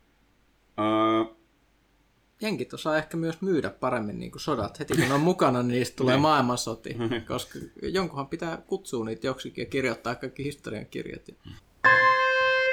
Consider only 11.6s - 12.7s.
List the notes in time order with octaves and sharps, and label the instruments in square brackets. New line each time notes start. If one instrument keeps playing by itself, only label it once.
[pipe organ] C5 [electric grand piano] C6 G#6 A6